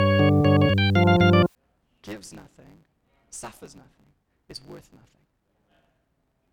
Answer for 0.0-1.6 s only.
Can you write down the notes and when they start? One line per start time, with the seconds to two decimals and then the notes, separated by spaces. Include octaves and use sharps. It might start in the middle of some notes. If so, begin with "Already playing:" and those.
Already playing: G2 C#5
0.19 D3
0.44 G2 C#5
0.62 C#5
0.69 G2
0.78 G5
0.95 F3 F5
1.07 F5
1.20 G2 F5
1.33 D5